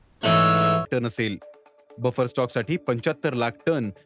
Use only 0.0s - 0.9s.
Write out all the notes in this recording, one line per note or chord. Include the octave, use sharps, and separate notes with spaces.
G#2 E3 A3 C#5 E6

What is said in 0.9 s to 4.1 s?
टन असेल. बफर स्टॉकसाठी पंच्याहत्तर लाख टन